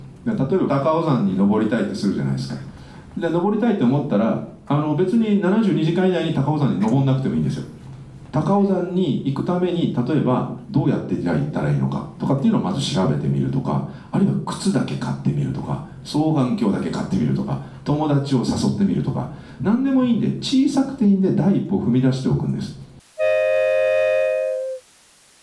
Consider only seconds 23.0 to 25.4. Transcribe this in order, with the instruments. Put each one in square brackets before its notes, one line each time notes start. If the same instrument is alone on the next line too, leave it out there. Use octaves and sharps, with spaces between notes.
[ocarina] C5 [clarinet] D#5